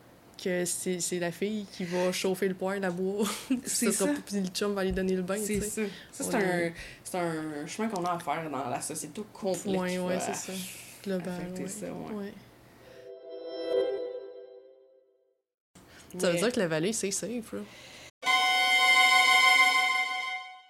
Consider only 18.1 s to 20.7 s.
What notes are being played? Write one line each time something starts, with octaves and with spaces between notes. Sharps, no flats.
F#5 C6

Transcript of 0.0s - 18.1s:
que c'est c'est la fille qui va chauffer le poêle à bois. C'est ça. Puis le chum va aller donner le bain, C'est tu sais. ça. Ça, c'est est- un, c'est un chemin qu'on a à faire dans la société. Ouais, qu'il ouais, faut c'est ça. Global, ouais. ça, ouais. Ouais. Ça veut Mais- dire que la vallée, c'est safe, là.